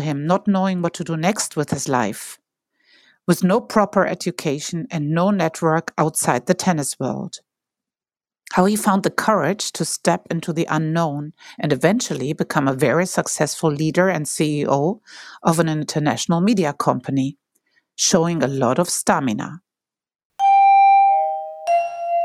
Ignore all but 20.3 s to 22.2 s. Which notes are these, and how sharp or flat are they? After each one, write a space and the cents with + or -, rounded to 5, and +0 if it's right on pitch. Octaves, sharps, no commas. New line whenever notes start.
G5 +10
D#5 +10
F5 -30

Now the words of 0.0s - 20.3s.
him not knowing what to do next with his life. With no proper education and no network outside the tennis world. How he found the courage to step into the unknown and eventually become a very successful leader and CEO of an international media company, showing a lot of stamina.